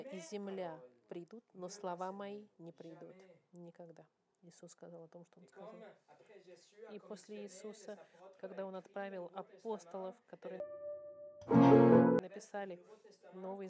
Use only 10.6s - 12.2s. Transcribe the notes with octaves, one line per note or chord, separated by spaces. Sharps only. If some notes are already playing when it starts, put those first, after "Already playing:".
Already playing: D5
C3 F3 A#3 C#4 A#4
A4
B4